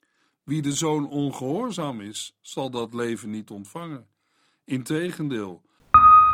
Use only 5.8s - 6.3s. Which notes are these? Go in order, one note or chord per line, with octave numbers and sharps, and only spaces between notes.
D#6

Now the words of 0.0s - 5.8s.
Wie de zoon ongehoorzaam is, zal dat leven niet ontvangen. Integendeel,